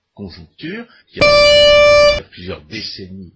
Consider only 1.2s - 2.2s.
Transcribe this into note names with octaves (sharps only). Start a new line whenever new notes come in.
D5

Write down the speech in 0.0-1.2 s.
conjoncture, qui